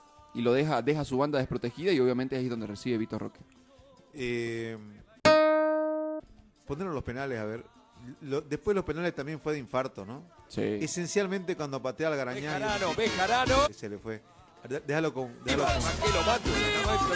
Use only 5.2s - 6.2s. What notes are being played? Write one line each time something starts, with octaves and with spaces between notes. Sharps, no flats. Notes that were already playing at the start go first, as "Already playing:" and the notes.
D#4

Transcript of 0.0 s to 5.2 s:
y lo deja, deja su banda desprotegida y obviamente ahí es donde recibe Vitor Roque. Eh,